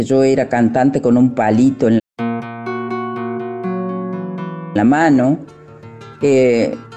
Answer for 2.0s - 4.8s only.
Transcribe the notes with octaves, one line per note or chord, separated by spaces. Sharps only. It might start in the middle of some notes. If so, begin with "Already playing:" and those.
A#2
A#2
F#4
F#4
A#2
A#2
F#3
C#4
E3
E3